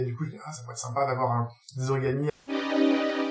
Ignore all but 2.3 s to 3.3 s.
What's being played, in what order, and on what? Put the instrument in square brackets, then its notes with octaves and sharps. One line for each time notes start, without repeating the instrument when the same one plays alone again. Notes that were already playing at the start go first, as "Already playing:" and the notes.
[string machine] C#4 D#4 G4 B4 D5 D#5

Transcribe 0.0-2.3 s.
du coup je dis ah ça pourrait être sympa d'avoir des origamis